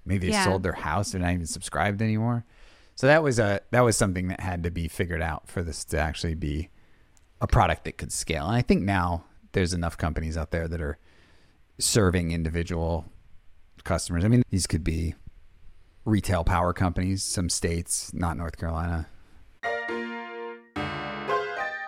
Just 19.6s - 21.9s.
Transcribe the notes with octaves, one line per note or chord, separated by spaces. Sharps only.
A#4 D5 F5 A#6
A#3 F4
C#2 D3
G#4 B4 C5 F5 G6
D#5 G5 A6